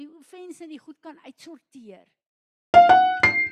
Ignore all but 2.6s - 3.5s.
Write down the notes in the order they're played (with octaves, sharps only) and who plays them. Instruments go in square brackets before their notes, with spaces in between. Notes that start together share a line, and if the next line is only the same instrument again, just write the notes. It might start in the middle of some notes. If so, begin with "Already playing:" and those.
[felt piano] F5
F#5
C7